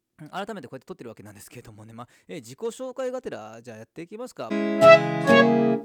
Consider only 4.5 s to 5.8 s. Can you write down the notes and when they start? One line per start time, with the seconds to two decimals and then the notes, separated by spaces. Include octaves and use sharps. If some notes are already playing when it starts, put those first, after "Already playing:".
Already playing: G#3 C#4 E4
4.81 C#3 E3 G#3 E4 E5
5.26 C#3 G3 A#3 E4 G#4 C#5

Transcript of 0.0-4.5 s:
改めてこうやって撮ってるわけなんですけれどもね、まあ、えー、自己紹介がてら、じゃあやっていきますか。